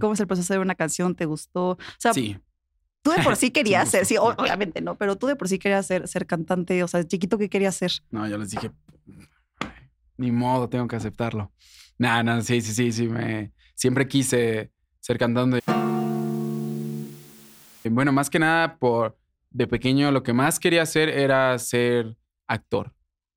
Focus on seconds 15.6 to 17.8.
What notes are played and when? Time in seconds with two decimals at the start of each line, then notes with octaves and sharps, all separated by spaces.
15.68 D3 A3 A#3 F4 F#4